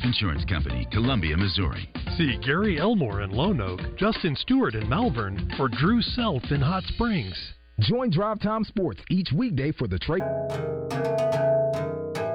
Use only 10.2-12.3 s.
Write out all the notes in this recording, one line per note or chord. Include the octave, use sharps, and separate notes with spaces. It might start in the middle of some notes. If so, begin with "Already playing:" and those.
Already playing: F2 C#3 E3 G#3
F2 C3 D#3
F2 C#3 E3 A#3
A3
B3
E2 C#3 E3 A3
F#2 D#3
A2 E3 G3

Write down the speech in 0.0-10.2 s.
Insurance Company, Columbia, Missouri. See Gary Elmore in Lone Oak, Justin Stewart in Malvern, or Drew Self in Hot Springs. Join Drive Time Sports each weekday for the Trey